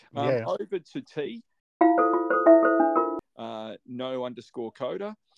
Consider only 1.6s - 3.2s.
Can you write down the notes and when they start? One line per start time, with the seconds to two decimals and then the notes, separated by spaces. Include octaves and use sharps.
1.81 E4 F4 F5
1.98 A4 C5
2.14 F4
2.30 A4 C5
2.46 E4 E5
2.63 A4 C5
2.80 D4
2.96 F4 A#4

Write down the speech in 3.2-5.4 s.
uh, no underscore coda.